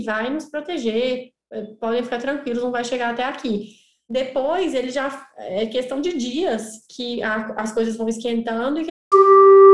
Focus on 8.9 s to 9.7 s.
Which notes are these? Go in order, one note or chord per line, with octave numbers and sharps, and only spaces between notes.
G4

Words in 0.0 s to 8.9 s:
vai nos proteger, eh, podem ficar tranquilos, não vai chegar até aqui. Depois, ele já é questão de dias que a, as coisas vão esquentando e que